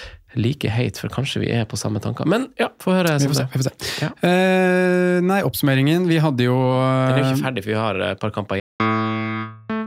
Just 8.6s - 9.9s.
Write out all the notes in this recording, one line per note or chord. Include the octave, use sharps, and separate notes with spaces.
A2
A3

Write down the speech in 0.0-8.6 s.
like heit, for kanskje vi er på samme tanker. Men ja, få høre. Vi får se. Vi får se. Ja. Eh, nei, oppsummeringen. Vi hadde jo Den er jo eh, ikke ferdig, for vi har et par kamper